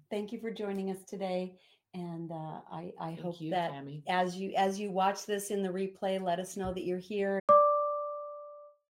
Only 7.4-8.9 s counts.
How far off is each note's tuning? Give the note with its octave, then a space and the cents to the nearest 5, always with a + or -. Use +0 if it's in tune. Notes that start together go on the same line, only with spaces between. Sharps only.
D5 +0 D6 +0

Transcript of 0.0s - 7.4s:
Thank you for joining us today. And uh, I, I Thank hope you, that Tami. as you as you watch this in the replay, let us know that you're here